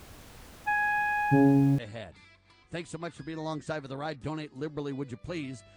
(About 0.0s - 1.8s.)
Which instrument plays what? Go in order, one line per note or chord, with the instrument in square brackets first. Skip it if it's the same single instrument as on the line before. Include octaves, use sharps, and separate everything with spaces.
[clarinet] G#5
[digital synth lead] C#3